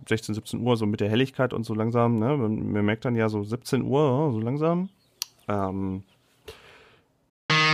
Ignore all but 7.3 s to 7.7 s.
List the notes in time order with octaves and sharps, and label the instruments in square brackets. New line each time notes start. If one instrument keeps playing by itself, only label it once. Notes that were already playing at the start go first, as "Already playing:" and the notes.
[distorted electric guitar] D#3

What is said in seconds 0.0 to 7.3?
16, 17 Uhr, so mit der Helligkeit und so langsam, ne? Man, man merkt dann ja so 17 Uhr, so langsam. Ähm,